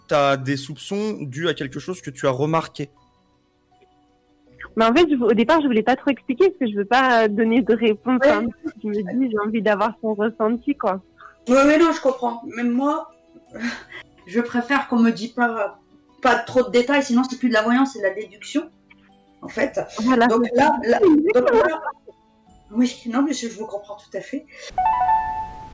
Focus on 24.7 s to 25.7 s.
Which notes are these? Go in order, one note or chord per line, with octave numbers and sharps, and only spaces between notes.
F#5
A5
B5
F#5
A5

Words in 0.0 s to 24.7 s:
t'as des soupçons dus à quelque chose que tu as remarqué? Mais en fait, je- au départ, je voulais pas trop expliquer parce que je veux pas donner de réponse. hein. Je me dis, j'ai envie d'avoir son ressenti, quoi. Oui, oui, non, je comprends. Même moi, je préfère qu'on me dise pas, pas trop de détails, sinon c'est plus de la voyance, c'est de la déduction, en fait. Donc là, là- donc là- oui, non, mais je je vous comprends tout à fait.